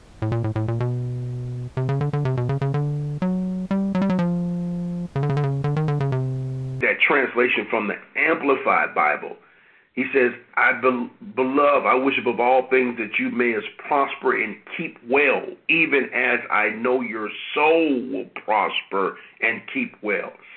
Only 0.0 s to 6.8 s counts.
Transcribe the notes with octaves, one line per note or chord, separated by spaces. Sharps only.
A2
A#2
A2
A2
A#2
B2
C3
C#3
D3
D3
C3
B2
C#3
C#3
D3
F#3
G3
F#3
G3
F#3
F3
C#3
D3
C#3
D3
C#3
D3
D#3
D3
C#3
C3